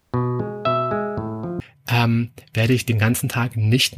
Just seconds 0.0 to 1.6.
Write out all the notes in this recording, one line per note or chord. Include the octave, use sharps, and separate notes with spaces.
B2
G#3
B2 E5
G#3
A2
F3